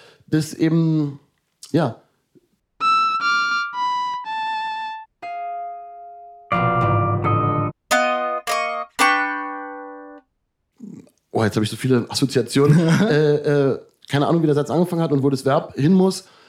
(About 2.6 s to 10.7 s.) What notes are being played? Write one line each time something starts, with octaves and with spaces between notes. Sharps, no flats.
E6
D6 F6
B5
A5
G#4 F5
F1 A#1 B2 D5 F5
A1 G#2 C#3
A2 D3 A4 D#5
B3 F4 D#5
A#3 D#5 C#6
D4 B4 G5 C#6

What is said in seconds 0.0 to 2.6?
das eben, ja,